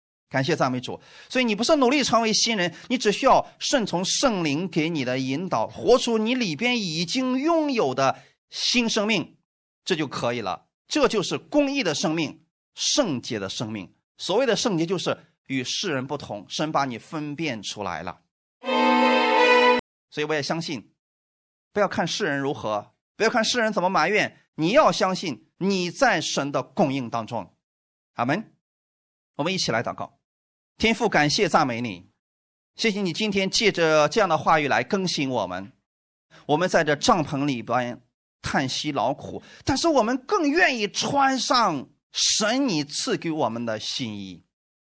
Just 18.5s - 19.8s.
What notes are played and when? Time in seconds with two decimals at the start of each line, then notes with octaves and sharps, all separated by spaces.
18.65 B3 D#4 A4 C5
19.01 C5
19.37 B4